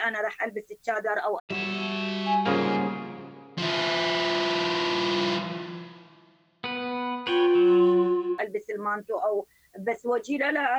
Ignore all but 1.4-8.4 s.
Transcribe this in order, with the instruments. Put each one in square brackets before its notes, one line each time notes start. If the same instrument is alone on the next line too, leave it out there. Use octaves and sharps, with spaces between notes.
[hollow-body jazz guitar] G3 F#4 [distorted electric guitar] C#5 E5
[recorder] G#5
[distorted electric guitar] G#2 [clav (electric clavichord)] C#3 F3 A#3 [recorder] G#4
[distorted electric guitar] F3 E4
[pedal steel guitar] B3 B4
[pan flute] F4 [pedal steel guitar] B4 C#5 G5
[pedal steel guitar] F#3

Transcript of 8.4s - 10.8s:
ألبس المانتو أو بس وجهي. لا لا